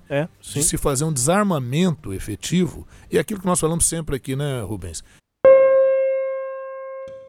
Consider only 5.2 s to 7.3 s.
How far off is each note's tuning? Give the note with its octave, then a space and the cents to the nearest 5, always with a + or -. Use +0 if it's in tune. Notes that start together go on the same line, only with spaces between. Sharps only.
C5 +30